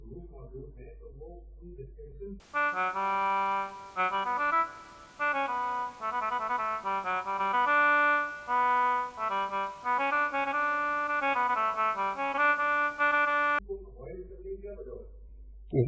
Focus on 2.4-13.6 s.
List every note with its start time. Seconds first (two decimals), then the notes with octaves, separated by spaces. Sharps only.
2.55 D4
2.74 F#3
2.95 G3
3.97 F#3
4.12 G3
4.25 B3
4.38 D4
4.52 E4
5.20 D4
5.34 C#4
5.48 B3
6.02 A3
6.12 B3
6.21 A3
6.31 B3
6.39 A3
6.49 B3
6.58 A3
6.85 G3
7.05 F#3
7.26 G3
7.39 G3
7.53 B3
7.66 D4
8.48 B3
9.19 A3
9.30 G3
9.50 G3
9.85 B3
9.99 C#4
10.11 D4
10.33 C#4
10.46 C#4
10.53 D4
11.08 D4
11.22 C#4
11.35 B3
11.48 B3
11.55 A3
11.76 A3
11.97 G3
12.17 C#4
12.34 C#4
12.38 D4
12.58 D4
12.99 D4
13.12 D4
13.26 D4